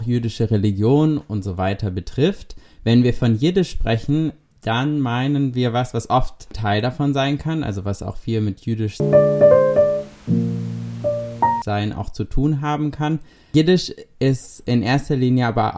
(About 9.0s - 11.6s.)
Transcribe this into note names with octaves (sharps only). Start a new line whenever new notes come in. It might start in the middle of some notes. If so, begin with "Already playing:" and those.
Already playing: D3 G#3 D4 F4
D5
D5
C5
D5
A#2 F3 A#3
D5
A#5